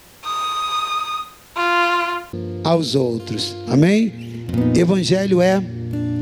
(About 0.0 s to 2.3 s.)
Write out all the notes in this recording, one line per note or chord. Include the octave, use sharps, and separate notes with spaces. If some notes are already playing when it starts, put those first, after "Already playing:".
D#6
F4